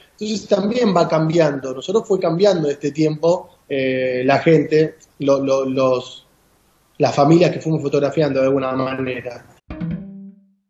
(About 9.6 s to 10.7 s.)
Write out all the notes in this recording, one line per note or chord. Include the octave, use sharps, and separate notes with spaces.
D#4
E3
G3